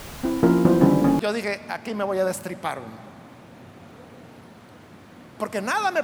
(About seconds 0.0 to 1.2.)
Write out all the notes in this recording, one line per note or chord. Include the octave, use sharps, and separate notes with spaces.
C4 E4
F3 A#3 C#4 E4 F4 A#4
E3 F#3 B3 E4 F4 C5
D3 D#3 G3 C#4 E4 C5
A#3 C#4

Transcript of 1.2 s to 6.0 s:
yo dije, aquí me voy a destripar uno. Porque nada me